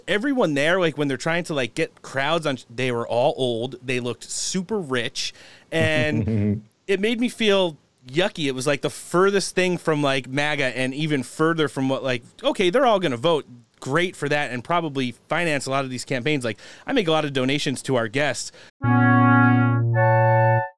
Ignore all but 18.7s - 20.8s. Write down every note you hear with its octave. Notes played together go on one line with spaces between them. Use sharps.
A#2 B3 C#4
C#5 F#5 A5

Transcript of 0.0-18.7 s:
Everyone there, like when they're trying to like get crowds on, they were all old. They looked super rich, and it made me feel yucky. It was like the furthest thing from like MAGA, and even further from what like okay, they're all going to vote. Great for that, and probably finance a lot of these campaigns. Like I make a lot of donations to our guests,